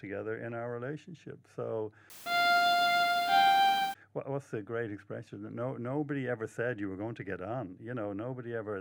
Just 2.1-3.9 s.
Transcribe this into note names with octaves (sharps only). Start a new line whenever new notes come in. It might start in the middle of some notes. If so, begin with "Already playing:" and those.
F5
G5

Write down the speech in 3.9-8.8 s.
what, what's the great expression? No, nobody ever said you were going to get on. You know, nobody ever.